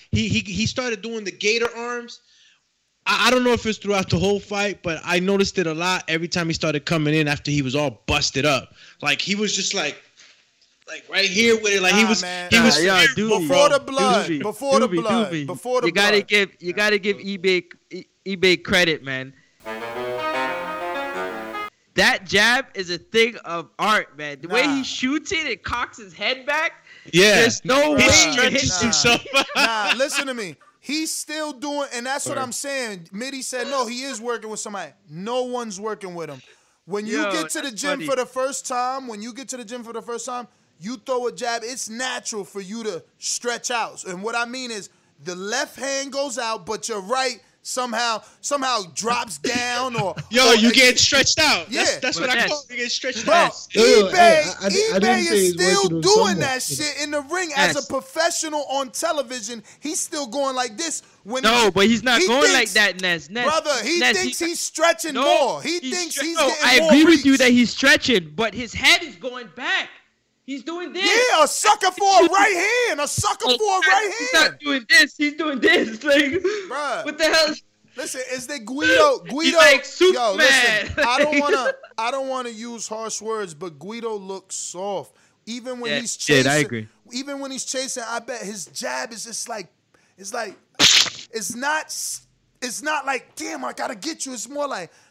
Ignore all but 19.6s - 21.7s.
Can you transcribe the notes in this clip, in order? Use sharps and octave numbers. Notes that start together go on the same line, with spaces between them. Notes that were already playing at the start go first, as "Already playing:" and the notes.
A2
A#2
B2
D#4
C3
F3
D#4
F3
C#4
F#2
A2
G#4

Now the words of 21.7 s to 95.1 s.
That jab is a thing of art, man. The way he shoots it, it cocks his head back. Yeah. There's no He way it stretches hits himself nah, listen to me. He's still doing, and that's what I'm saying. Mitty said, no, he is working with somebody. No one's working with him. When you Yo, get to the gym funny. for the first time, when you get to the gym for the first time, you throw a jab, it's natural for you to stretch out. And what I mean is the left hand goes out, but your right somehow somehow drops down or Yo, or- you get stretched out. Yeah. That's, that's what I Ness- call it. You get stretched Bro, out. Yo, yo, Ibeh, I- I di- I Ibeh is still doing someone, that shit in the ring as a professional on television. He's still going like this. When No, he- but he's not he going thinks- like that, Ness. Ness brother. He Ness, thinks he- he's stretching No, more. He he's thinks stre- he's no, getting I more agree with you that he's stretching, but his head is going back. He's doing this. Yeah, a sucker for a right hand. A sucker for a right hand. He's not doing this. He's doing this. Like, Bruh. what the hell? Listen, is that Guido Guido like Yo, listen, I don't wanna I don't wanna use harsh words, but Guido looks soft. Even when Yeah, he's yeah, chasing I agree. even when he's chasing, I bet his jab is just like it's like it's not it's not like damn I gotta get you. It's more like